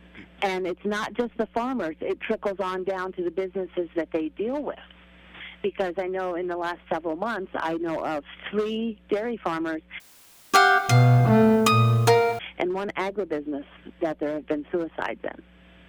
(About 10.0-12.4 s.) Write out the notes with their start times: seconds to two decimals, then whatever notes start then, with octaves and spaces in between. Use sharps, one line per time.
10.54 G4 F5 F#5
10.89 B2 F5
11.27 A3
11.66 A#2 D#6
12.07 A#4 F5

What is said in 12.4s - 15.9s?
and one agribusiness that there have been suicides in.